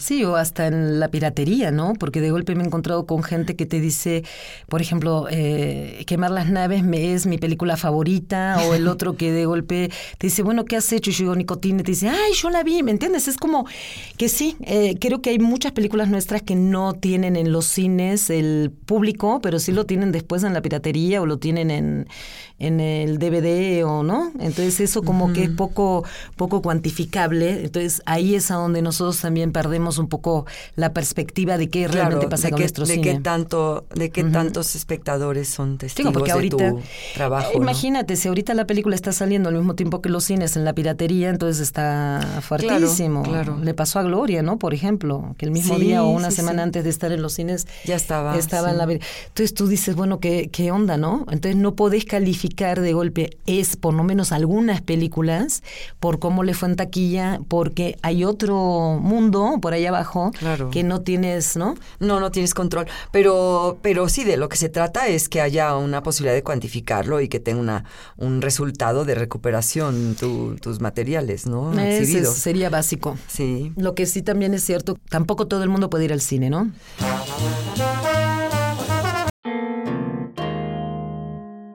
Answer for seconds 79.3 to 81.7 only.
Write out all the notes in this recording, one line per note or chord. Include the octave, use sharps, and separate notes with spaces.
A#3 B3 A4
D2 C3 F3
D#2 G#3 A#3 F4